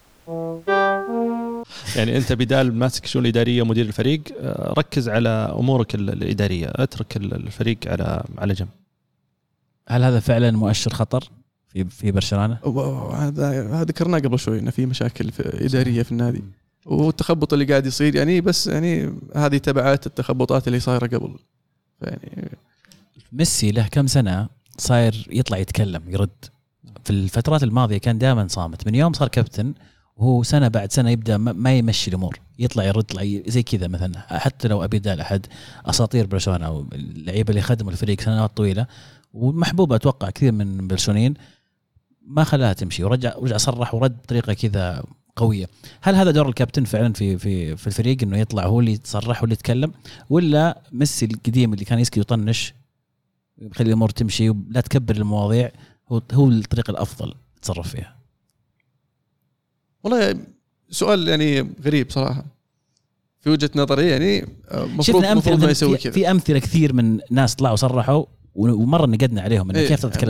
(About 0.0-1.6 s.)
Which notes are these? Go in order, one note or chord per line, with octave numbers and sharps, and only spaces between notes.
E3
G3 G4
A#3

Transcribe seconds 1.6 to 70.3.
يعني انت بدال ماسك الشؤون الإدارية مدير الفريق آه، ركز على أمورك ال- الإدارية. اترك ال- الفريق على على جنب. هل هذا فعلا مؤشر خطر في في برشلونة؟ هذا ذكرناه قبل شوي إنه في مشاكل في إدارية في النادي. والتخبط اللي قاعد يصير يعني بس يعني هذه تبعات التخبطات اللي صايرة قبل. يعني ميسي له كم سنة صاير يطلع يتكلم يرد. في الفترات الماضية كان دائما صامت. من يوم صار كابتن وهو سنة بعد سنة يبدأ ما- يمشي الأمور. يطلع يرد زي كذا مثلا. حتى لو أبي دال أحد أساطير برشلونة أو اللعيبة اللي خدموا الفريق سنوات طويلة ومحبوب أتوقع كثير من البرشلونيين ما خلاها تمشي. ورجع رجع صرح ورد بطريقة كذا قوية. هل هذا دور الكابتن فعلا في في في الفريق إنه يطلع هو اللي يتصرح هو اللي يتكلم؟ ولا ميسي القديم اللي كان يسكت ويطنش يخلي الأمور تمشي ولا تكبر المواضيع هو هو الطريقة الأفضل تصرف فيها؟ والله سؤال يعني غريب صراحة. في وجهة نظري يعني آه، المفروض المفروض أمثلة ما يسوي في, كذا. في أمثلة كثير من ناس طلعوا صرحوا ومرة نقدنا عليهم إنه إيه، كيف تتكلم المفروض